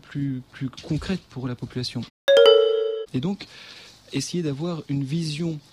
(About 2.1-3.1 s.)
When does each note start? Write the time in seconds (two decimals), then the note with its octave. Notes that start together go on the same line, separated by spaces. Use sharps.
2.28 C#5
2.37 A#4
2.46 A4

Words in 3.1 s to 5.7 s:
Et donc essayer d'avoir une vision